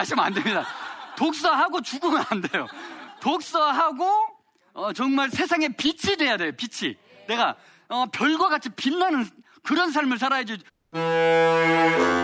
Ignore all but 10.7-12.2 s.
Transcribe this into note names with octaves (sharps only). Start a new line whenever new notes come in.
E3
F2